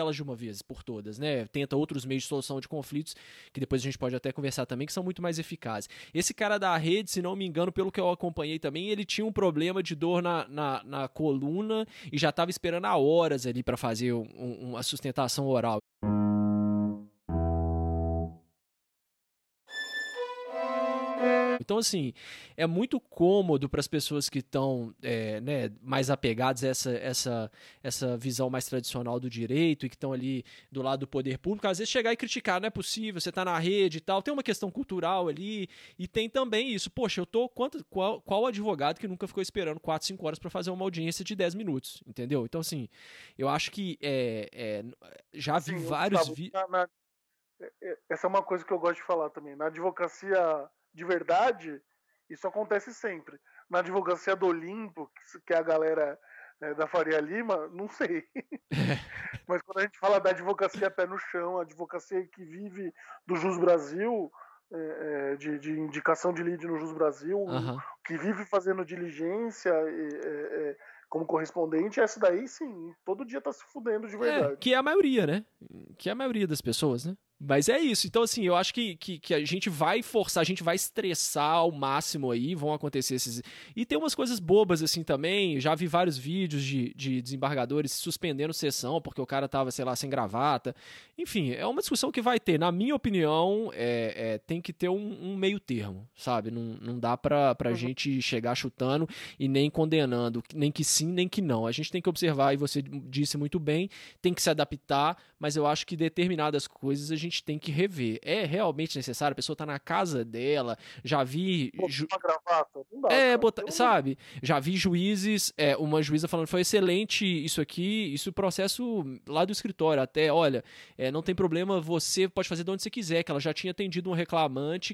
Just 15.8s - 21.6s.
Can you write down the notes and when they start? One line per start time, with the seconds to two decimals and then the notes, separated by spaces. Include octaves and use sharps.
16.03 G#2
17.29 E2
19.71 A6
20.19 B4
20.49 B3 C4 E5
21.19 B3 C5 E5